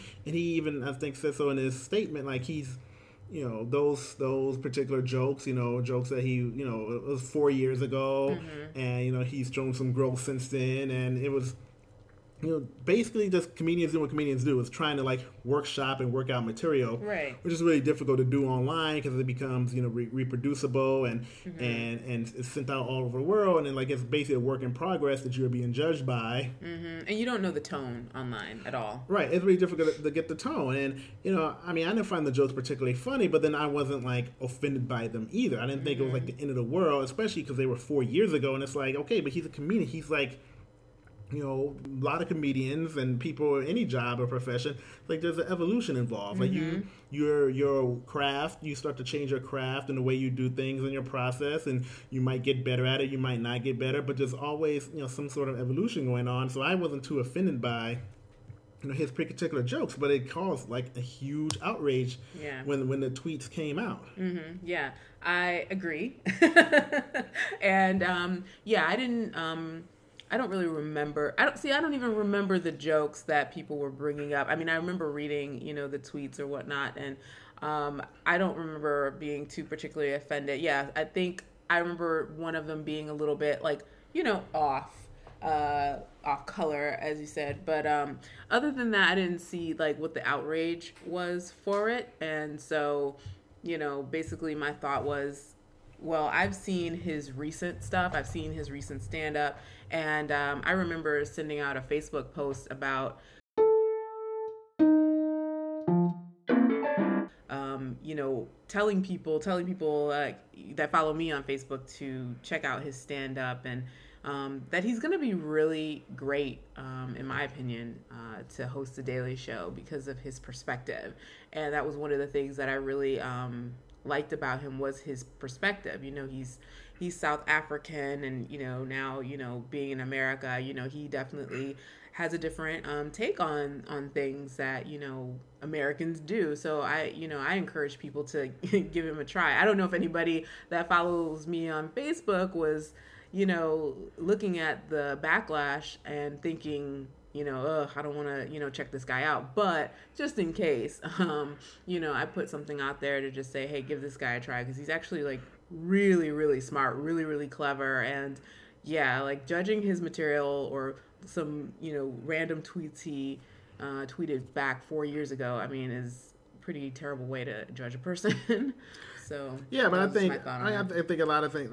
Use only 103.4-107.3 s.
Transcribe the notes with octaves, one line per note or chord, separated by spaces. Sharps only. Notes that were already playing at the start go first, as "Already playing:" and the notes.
A4
D#4
F3
A#3 C4 E4 B4
C#4 A4
C#5 D5 A5
G3 G#3 C4 D4 E4 F4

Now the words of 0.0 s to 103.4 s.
he and he even I think said so in his statement. Like he's, you know, those those particular jokes. You know, jokes that he you know it was four years ago, mm-hmm. and you know he's shown some growth since then, and it was you know, basically just comedians doing what comedians do is trying to like workshop and work out material, right? Which is really difficult to do online because it becomes you know re- reproducible and mm-hmm. and and it's sent out all over the world, and then like it's basically a work in progress that you're being judged by, mm-hmm. and you don't know the tone online at all. Right, it's really difficult to, to get the tone, and you know, I mean, I didn't find the jokes particularly funny, but then I wasn't like offended by them either. I didn't mm-hmm. think it was like mm-hmm. the end of the world, especially because they were four years ago, and it's like okay, but he's a comedian, he's like you know, a lot of comedians and people in any job or profession, like there's an evolution involved. Mm-hmm. Like you, mm-hmm. your your craft, you start to change your craft and the way you do things in your process, and you might get better at it, you might not get better, but there's always you know some sort of evolution going on. So I wasn't too offended by you know his particular jokes, but it caused like a huge outrage yeah. when when the tweets came out. Mm-hmm. Yeah, I agree, and um, yeah, I didn't. Um, I don't really remember. I don't see. I don't even remember the jokes that people were bringing up. I mean, I remember reading, you know, the tweets or whatnot, and um, I don't remember being too particularly offended. Yeah, I think I remember one of them being a little bit like, you know, off, uh, off color, as you said. But um, other than that, I didn't see like what the outrage was for it, and so, you know, basically my thought was, well, I've seen his recent stuff. I've seen his recent stand up and um, I remember sending out a Facebook post about,